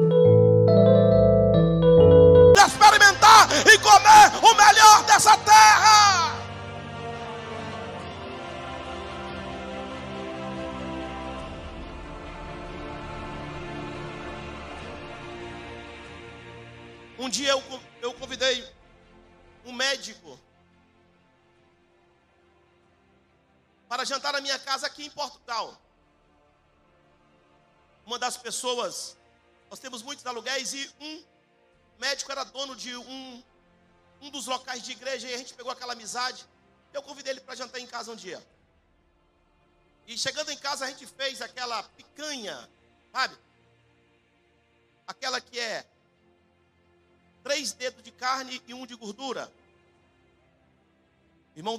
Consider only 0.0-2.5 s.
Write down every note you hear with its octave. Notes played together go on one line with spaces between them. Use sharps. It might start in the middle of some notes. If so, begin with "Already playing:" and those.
Already playing: E3 A4
B4
A2
G3 E5
D5
C5
D5
B1 E5
E3 D5
B4
F#2 A4
B4
B4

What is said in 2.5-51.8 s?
experimentar e comer o melhor dessa terra. Um dia eu, eu convidei um médico para jantar na minha casa aqui em Portugal. Uma das pessoas, nós temos muitos aluguéis e um médico era dono de um, um dos locais de igreja e a gente pegou aquela amizade. Eu convidei ele para jantar em casa um dia. E chegando em casa a gente fez aquela picanha, sabe? Aquela que é três dedos de carne e um de gordura. Irmão